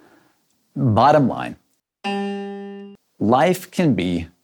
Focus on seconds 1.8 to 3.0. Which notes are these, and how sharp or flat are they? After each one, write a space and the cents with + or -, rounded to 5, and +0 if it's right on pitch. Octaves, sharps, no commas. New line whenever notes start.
G3 +30